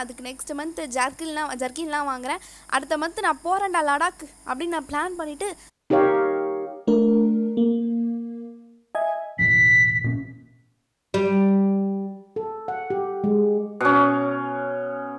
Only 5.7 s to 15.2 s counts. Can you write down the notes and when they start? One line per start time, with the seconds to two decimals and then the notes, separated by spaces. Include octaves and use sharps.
5.90 D#4 G4 A#4 C#5 F5
6.87 A3 D4 A#4
7.57 A#3
8.95 D#5 E5 G#5 G#6
9.39 E1 A1 B6
10.04 A#2 C#4
11.14 G3
12.36 A4
12.68 F#5
12.90 G4
13.24 G#3
13.81 B2 C#4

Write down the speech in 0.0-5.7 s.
அதுக்கு நெக்ஸ்ட் மந்த் ஜர்க்கின்லாம் ஜர்க்கின்லாம் வாங்குறேன். அடுத்த மந்த் நான் போகிறேன்டா லடாக் அப்படின்னு நான் பிளான் பண்ணிவிட்டு